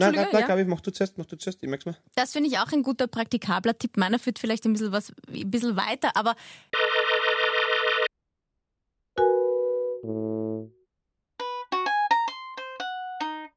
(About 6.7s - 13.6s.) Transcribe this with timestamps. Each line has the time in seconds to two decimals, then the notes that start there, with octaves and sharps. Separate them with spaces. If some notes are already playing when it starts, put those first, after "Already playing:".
6.73 A4 B4 D#5 A#5 C6 D6
9.18 F#4 A#4 B4 G#5
10.04 A2
11.40 B4
11.72 F#4
11.86 G#5
12.11 A#5
12.28 C6
12.57 C5
12.80 F#5
13.20 D#4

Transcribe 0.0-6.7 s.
Nein, nein, nein, ja. Gabi, mach du zuerst, mach du zuerst, ich merk's mal. Das finde ich auch ein guter praktikabler Tipp. Meiner führt vielleicht ein bisschen was, ein bisschen weiter, aber